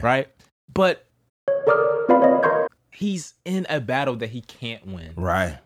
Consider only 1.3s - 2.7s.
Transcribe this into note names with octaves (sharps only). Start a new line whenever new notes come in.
C#5
A4 A#4 D5 D6 D#6 F6
C4 F4 B4 D5 F5 B5
C#5 D#5
A#4 D#5 C6 C#6 G6 G#6